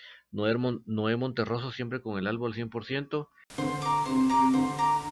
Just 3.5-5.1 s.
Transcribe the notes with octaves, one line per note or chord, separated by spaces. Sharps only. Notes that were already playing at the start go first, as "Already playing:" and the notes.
D3 C5
A#5 D6
C3 C5
C3 A#5 D6
D3 C5
A#5 D6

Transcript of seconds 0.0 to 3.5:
Noé, Noé Monterroso siempre con el Albo al 100%.